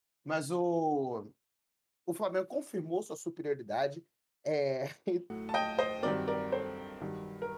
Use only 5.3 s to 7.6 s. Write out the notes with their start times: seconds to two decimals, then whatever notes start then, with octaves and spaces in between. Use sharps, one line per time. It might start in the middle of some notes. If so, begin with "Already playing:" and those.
Already playing: A2 F#3 A3 F#5
5.49 A5
5.54 D#5 G5
5.78 C5 D#5
6.03 G2 D#3 F#3 C4 A#4 D5
6.28 A#4 D5
6.52 A4 C5
7.01 G2 D#3 F#3
7.42 A#4